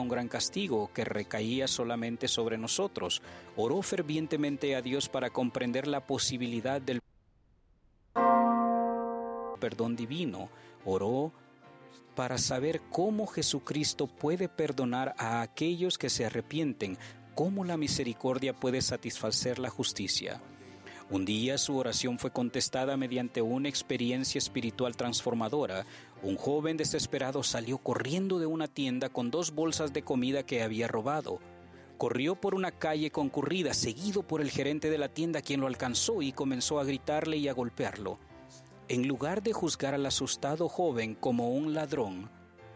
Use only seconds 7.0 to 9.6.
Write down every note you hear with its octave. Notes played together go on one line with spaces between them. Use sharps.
A#3 C4 G4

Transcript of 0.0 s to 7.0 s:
un gran castigo que recaía solamente sobre nosotros. Oró fervientemente a Dios para comprender la posibilidad del